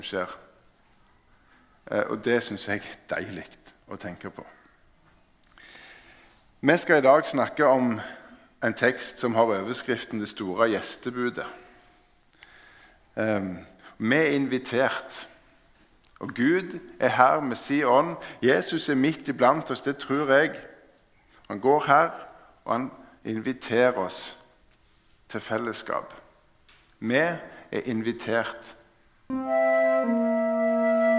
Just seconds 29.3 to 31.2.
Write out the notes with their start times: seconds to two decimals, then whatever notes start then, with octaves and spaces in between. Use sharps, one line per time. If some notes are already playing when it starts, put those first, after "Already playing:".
Already playing: C4
29.47 E5
30.04 A#3 E5